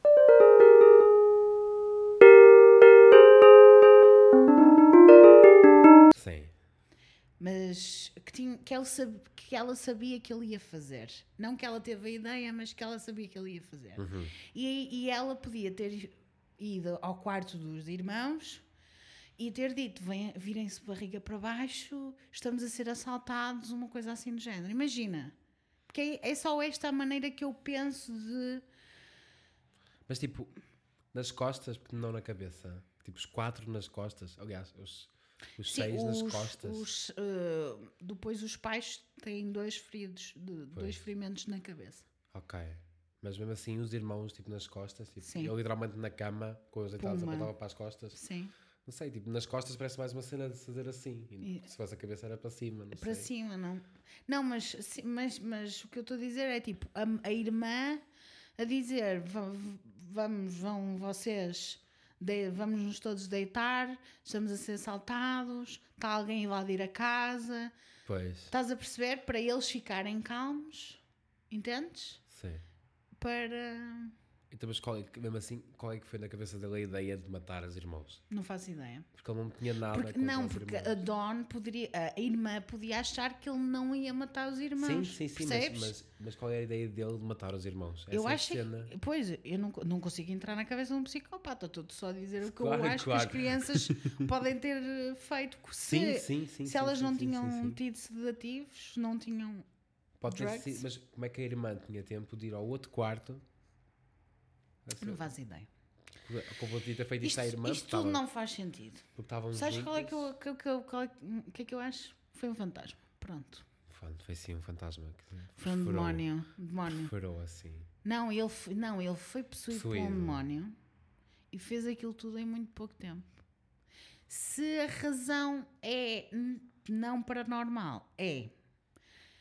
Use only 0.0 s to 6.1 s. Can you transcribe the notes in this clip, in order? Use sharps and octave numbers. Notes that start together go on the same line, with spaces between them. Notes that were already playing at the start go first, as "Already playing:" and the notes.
D5
C5
A#4
G#4
G4 A#4
G#4
G#4
G4 A#4
G4 A#4
G#4 C5
G#4 C5
G#4 C5
G#4 C5
C4
D4
D#4
D4
D#4
F4
A#4 D5
G#4
G4
D4
D#4